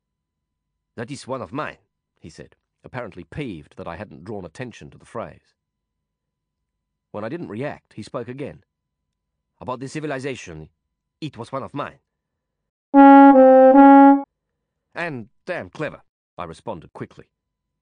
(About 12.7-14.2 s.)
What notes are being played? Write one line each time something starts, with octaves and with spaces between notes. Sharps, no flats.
C#4
C4
C#4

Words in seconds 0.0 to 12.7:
That is one of mine, he said, apparently peeved that I hadn't drawn attention to the phrase. When I didn't react, he spoke again. About the civilization, it was one of mine.